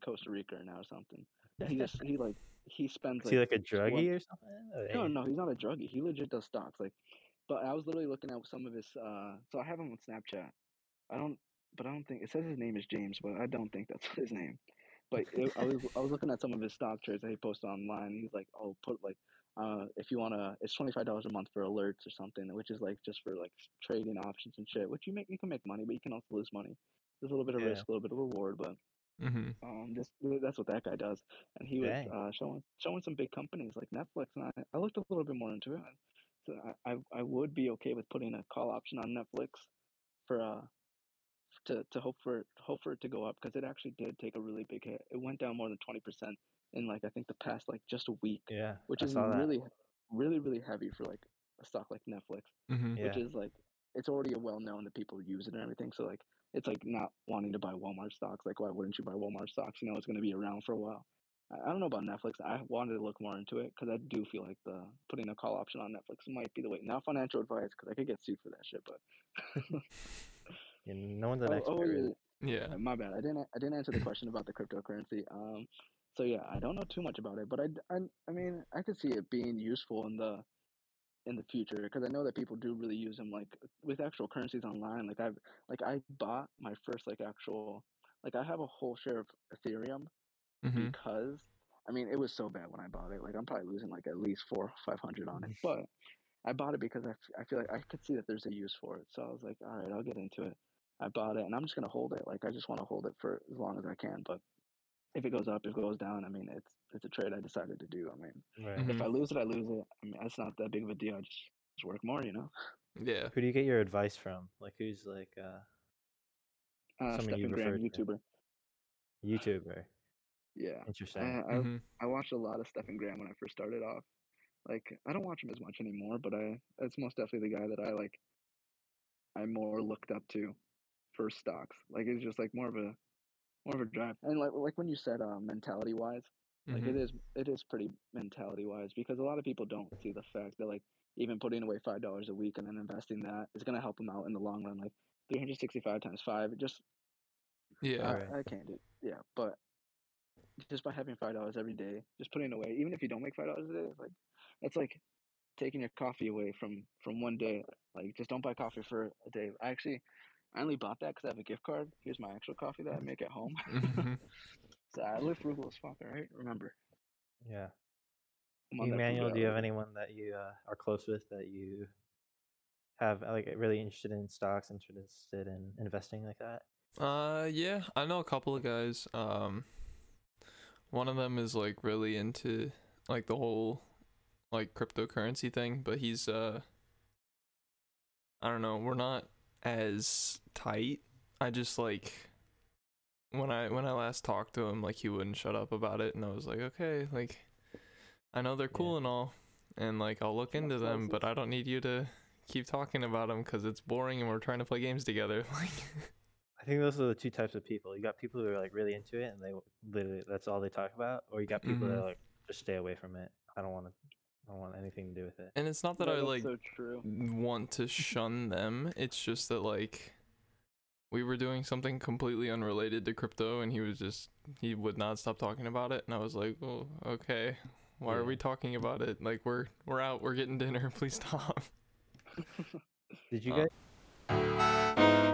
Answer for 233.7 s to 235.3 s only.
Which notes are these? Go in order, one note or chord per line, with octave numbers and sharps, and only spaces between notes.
D2 A2 F#3
A3 F#5 E6
G#2 B3 D#4 E4 C5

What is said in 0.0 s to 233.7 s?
Costa Rica now or something. He just he like he spends Is he like a one- druggie or something? No, no, he's not a druggie. He legit does stocks. Like, but I was literally looking at some of his. Uh, so I have him on Snapchat. I don't, but I don't think it says his name is James, but I don't think that's his name. But it, I was I was looking at some of his stock trades that he posted online. He's like, oh, put like, uh, if you wanna, it's twenty five dollars a month for alerts or something, which is like just for like trading options and shit. Which you make, you can make money, but you can also lose money. There's a little bit of Yeah. risk, a little bit of reward, but hmm um, this that's what that guy does, and he was uh, showing showing some big companies like Netflix, and I, I looked a little bit more into it. and So I, I would be okay with putting a call option on Netflix for uh to to hope for hope for it to go up because it actually did take a really big hit. It went down more than twenty percent in like I think the past like just a week, Yeah. which I is really, really, really heavy for like a stock like Netflix, hmm Yeah. which is like it's already a well known that people use it and everything. So like it's like not wanting to buy Walmart stocks. Like why wouldn't you buy Walmart stocks? You know it's going to be around for a while. I I don't know about Netflix. I wanted to look more into it because I do feel like the putting a call option on Netflix might be the way. Not financial advice because I could get sued for that shit. But Yeah, no one's an oh, expert. oh really. yeah, Yeah. Uh, My bad. I didn't. I didn't answer the question about the cryptocurrency. Um, so yeah, I don't know too much about it, but I. I mean, I could see it being useful in the in the future because I know that people do really use them, like with actual currencies online. Like I've, like I bought my first like actual, like I have a whole share of Ethereum hmm because I mean it was so bad when I bought it. Like I'm probably losing like at least four, five hundred on it, but I bought it because I, f- I feel like I could see that there's a use for it. So I was like, all right, I'll get into it. I bought it and I'm just gonna hold it. Like I just want to hold it for as long as I can. But if it goes up, if it goes down, I mean, it's it's a trade I decided to do. I mean, Right. Mhm. if I lose it, I lose it. I mean, it's not that big of a deal. I just just work more, you know. Yeah. Who do you get your advice from? Like who's like uh Uh, Someone you Graham, referred to. YouTuber. YouTuber? Yeah, Interesting. I, I hmm I watched a lot of Stephen Graham when I first started off. Like I don't watch him as much anymore, but I it's most definitely the guy that I like. I more looked up to for stocks. Like it's just like more of a more of a drive. And like like when you said uh, mentality wise, like it hmm is it is pretty mentality wise because a lot of people don't see the fact that like even putting away five dollars a week and then investing that is gonna help them out in the long run. Like three hundred sixty five times five, it just Yeah. Right. I, I can't do yeah, but just by having five dollars every day, just putting away, even if you don't make five dollars a day, it's like that's like taking your coffee away from from one day. Like just don't buy coffee for a day. I actually I only bought that because I have a gift card. Here's my actual coffee that I make at home. hmm so I live frugal as fuck. All right, remember. yeah. I'm on that Emmanuel, do you have anyone that you uh, are close with that you have like really interested in stocks, interested in investing like that? Uh, yeah, I know a couple of guys. Um, one of them is like really into like the whole like cryptocurrency thing, but he's uh, I don't know, we're not as tight. I just like when I when I last talked to him, like he wouldn't shut up about it, and I was like, okay, like I know they're cool Yeah. and all, and like I'll look into them, but I don't need you to keep talking about them because it's boring and we're trying to play games together. Like. I think those are the two types of people. You got people who are like really into it and they literally that's all they talk about, or you got people that Mhm. are like just stay away from it. I don't want to. I don't want anything to do with it. And it's not that No, I that's like so true. want to shun them. It's just that like we were doing something completely unrelated to crypto and he was just he would not stop talking about it and I was like, "Oh, okay. Why are we talking about it? Like we're we're out, we're getting dinner. Please stop." Did you Uh, guys